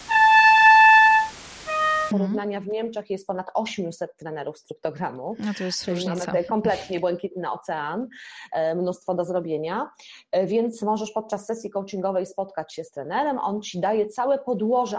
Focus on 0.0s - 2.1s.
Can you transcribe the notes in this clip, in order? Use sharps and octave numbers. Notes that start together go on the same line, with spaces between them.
A5
D#5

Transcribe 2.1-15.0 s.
porównania w Niemczech jest ponad 800 trenerów struktogramu. No to jest różnica. Mamy tutaj kompletnie błękitny ocean, mnóstwo do zrobienia, więc możesz możesz podczas sesji coachingowej spotkać się z trenerem, on ci daje całe podłoże